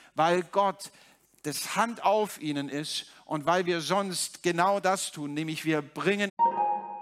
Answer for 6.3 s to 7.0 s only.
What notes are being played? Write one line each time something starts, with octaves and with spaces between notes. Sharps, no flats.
A#5
C5
G#4
G#5